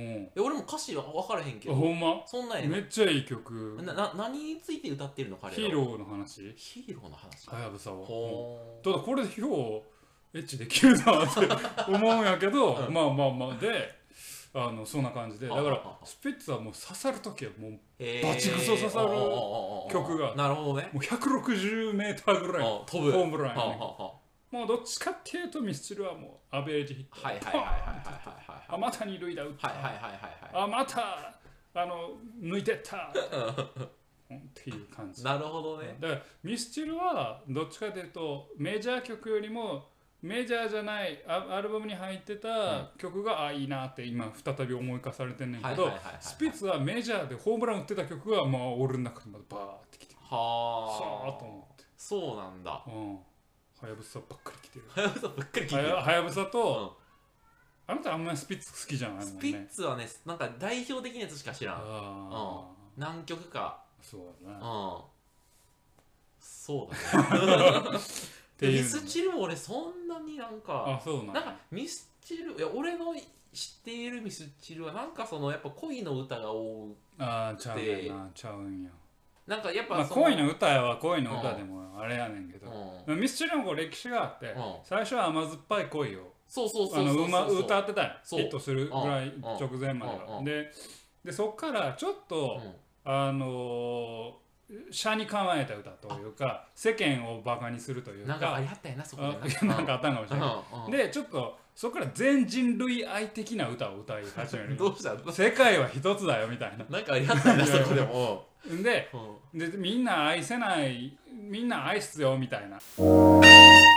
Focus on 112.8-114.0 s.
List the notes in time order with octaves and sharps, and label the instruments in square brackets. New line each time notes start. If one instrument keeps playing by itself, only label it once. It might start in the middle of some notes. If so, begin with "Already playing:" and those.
[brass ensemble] F#2 A#3 D#4
[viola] A#5